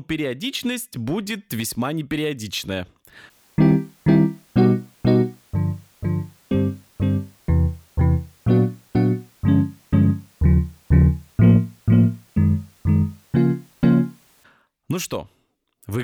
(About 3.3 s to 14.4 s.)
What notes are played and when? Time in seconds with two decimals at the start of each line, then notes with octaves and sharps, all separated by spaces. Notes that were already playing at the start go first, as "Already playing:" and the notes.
3.58 D#3 G3 C4 E4 G4
4.06 D#3 G3 C4 E4 G4
4.56 B2 G3 B3 D#4 F#4
5.05 B2 G3 B3 D#4 F#4
5.53 G2 D3 F3
6.03 G2 D3 F3
6.51 G2 D3 G3 C4
7.00 G2 D3 G3 C4
7.48 E2 C3 E3
7.97 E2 C3 E3
8.46 A#2 F#3 B3 D4 F#4
8.95 A#2 F#3 B3 D4 F#4
9.43 G2 D3 F3 G#3 C#4
9.93 G2 D3 F3 G#3 C#4
10.41 D#2 C#3 F3
10.90 D#2 C#3 F3
11.39 A2 F3 A#3
11.88 A2 F3 A#3
12.36 F#2 D#3 G#3
12.85 F#2 D#3 G#3
13.34 C#3 F3 A#3 C#4 F4
13.83 C#3 F3 A#3 C#4 F4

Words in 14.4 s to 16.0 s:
Ну что, вы